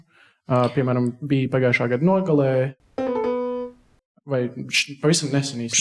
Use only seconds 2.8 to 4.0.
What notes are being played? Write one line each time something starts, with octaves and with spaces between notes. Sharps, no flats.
C4
B3
A4
B3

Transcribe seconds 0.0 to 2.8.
Uh, piemēram, bija pagājušā gada nogalē,